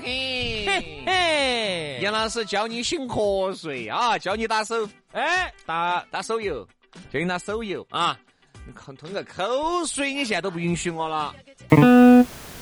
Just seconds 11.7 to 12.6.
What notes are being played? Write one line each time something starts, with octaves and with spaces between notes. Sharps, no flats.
D#3
D3
B3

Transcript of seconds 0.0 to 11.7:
嘿嘿，杨老师教你醒瞌睡啊，教你打手，哎，打打手游，教你打手游啊。你吞吞个口水，你现在都不允许我了。